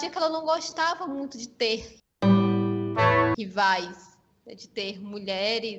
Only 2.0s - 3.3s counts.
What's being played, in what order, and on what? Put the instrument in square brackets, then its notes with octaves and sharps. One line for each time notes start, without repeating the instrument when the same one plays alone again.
[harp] A2 B3 [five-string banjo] G3
[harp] E2 A2 [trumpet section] A3 [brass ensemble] B4 C#5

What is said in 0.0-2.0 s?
é que ela não gostava muito de ter